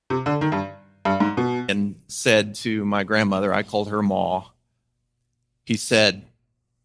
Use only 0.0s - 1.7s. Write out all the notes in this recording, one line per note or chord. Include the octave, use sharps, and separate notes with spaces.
C3
D3
D#3
G2
G2
G#2
B2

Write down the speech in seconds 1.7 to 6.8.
and said to my grandmother, I called her Ma, he said,